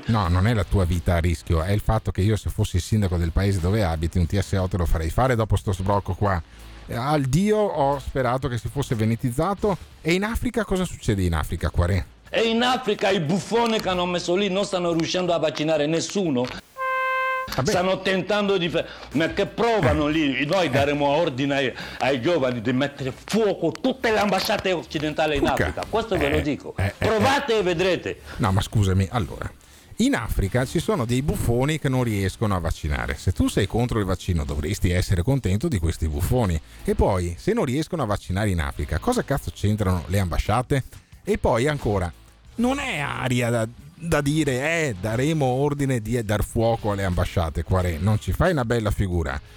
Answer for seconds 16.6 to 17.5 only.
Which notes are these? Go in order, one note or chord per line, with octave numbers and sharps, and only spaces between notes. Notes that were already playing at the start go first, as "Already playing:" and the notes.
C5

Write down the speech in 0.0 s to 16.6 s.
No, non è la tua vita a rischio, è il fatto che io se fossi il sindaco del paese dove abiti un TSO te lo farei fare dopo sto sbrocco qua. Eh, Al Dio ho sperato che si fosse venetizzato e in Africa cosa succede in Africa, Quarè? E in Africa i buffoni che hanno messo lì non stanno riuscendo a vaccinare nessuno,